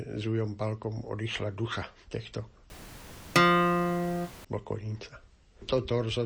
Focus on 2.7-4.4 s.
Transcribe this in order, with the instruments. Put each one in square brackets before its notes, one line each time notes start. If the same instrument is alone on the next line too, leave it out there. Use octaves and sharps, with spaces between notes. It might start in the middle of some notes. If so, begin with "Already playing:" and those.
[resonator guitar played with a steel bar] F3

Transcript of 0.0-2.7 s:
s Ujom Palkom odišla duša týchto